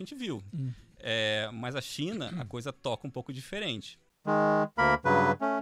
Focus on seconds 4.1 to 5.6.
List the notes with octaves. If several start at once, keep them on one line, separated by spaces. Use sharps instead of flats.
D#3 G#3
D2 A#3 A#4 B5
G2 C#3 F#3 B4
A3 C#4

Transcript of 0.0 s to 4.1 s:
a gente viu. Hum. É, mas a China, a coisa toca um pouco diferente.